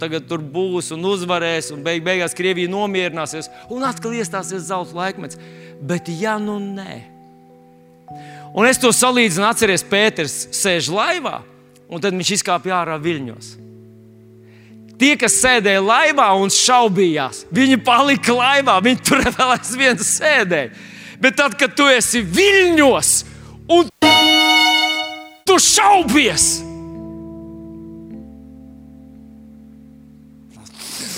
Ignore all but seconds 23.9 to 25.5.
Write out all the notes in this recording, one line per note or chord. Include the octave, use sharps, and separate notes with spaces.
D#4 F#5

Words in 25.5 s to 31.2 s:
tu šaubies,